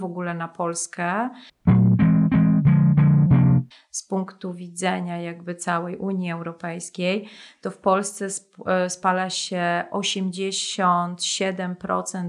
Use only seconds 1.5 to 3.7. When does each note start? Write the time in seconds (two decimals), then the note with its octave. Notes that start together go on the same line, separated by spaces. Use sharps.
1.67 A#2 F#3 A3
1.99 E3 G#3 C4
2.32 E3 G#3 C4
2.65 D3 F3 G#3
2.97 D3 F3 G#3
3.30 C3 F3 A#3 D4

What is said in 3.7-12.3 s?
z punktu widzenia jakby całej Unii Europejskiej, to w Polsce spala się 87%